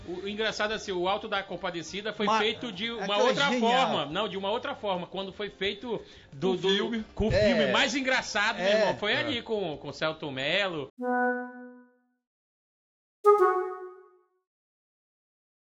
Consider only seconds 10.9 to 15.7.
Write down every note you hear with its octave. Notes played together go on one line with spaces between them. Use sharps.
B3
G#4
F#4